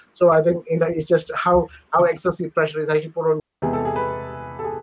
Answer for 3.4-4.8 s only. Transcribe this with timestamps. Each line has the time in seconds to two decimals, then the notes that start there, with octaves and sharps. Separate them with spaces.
3.62 E2 C3 G#3 B3 G#4
3.73 A4
3.85 G#4
3.96 B4
4.59 A4
4.64 G#4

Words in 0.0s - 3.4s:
So I think you know it's just how how excessive pressure is actually put on